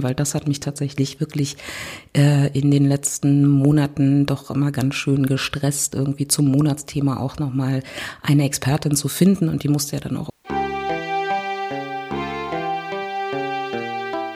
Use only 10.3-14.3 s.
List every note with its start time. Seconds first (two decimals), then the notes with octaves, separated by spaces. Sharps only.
10.50 C#2 G4
10.89 E3
11.30 G3
11.71 C#3
12.11 C#2 F4 A4
12.52 E3 G4
12.92 G3
13.33 C#3
13.73 A#2
14.13 E4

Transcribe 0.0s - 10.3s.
weil das hat mich tatsächlich wirklich äh, in den letzten Monaten doch immer ganz schön gestresst, irgendwie zum Monatsthema auch nochmal eine Expertin zu finden. Und die musste ja dann auch